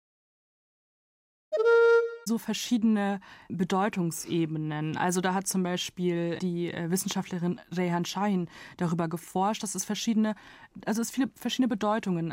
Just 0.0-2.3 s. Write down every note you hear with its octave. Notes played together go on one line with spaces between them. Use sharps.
D#5
A4
A#4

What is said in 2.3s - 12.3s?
so verschiedene Bedeutungsebenen. Also da hat zum Beispiel die äh, Wissenschaftlerin Rehan Shahin darüber geforscht, dass es verschiedene, also es viele verschiedene Bedeutungen